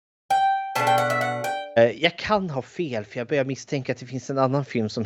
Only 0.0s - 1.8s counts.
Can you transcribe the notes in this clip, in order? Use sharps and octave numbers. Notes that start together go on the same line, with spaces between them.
G5
B2 A3 D4 A5
G5
F#5
E5
F#5
G5